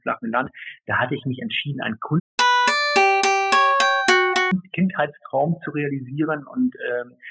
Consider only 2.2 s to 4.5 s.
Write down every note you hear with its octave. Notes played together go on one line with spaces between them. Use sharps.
B4
D5
G4
G4
C#5
G5
F#4
F#4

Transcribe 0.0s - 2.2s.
flachen Land, da hatte ich mich entschieden, einen